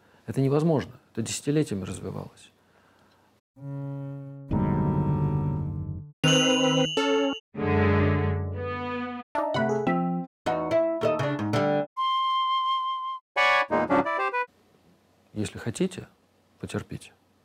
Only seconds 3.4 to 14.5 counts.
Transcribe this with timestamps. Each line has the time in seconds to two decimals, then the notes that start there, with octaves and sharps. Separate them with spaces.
3.60 C#3
4.51 F#1 D#2 G#2 B2 D3 F#3 G3
6.24 D#3 C4 B4 F7 F#7
6.97 C#4 A4
7.58 F#2 D3 G#3
8.55 B3
9.35 D4 D#4 E5 A5 A#5
9.54 C3 A3 F#5 B5
9.69 G#4 A4 E5
9.87 F3 C4 E5
10.46 E2 D#4 F#4
10.71 E4
11.01 D#2 A4 D#5
11.19 C#3 D4
11.39 G#2
11.53 D3 G3
11.97 C6
13.37 C#5 D5 F#5 G#5 B5 C#6
13.71 E2 A#2 G#3 A#3 D#4
13.90 G#2 C#3 F3 F#3 C#4 D4
14.05 E4 D5
14.18 G4 C5
14.33 B4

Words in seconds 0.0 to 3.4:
Это невозможно. Это десятилетиями развивалось.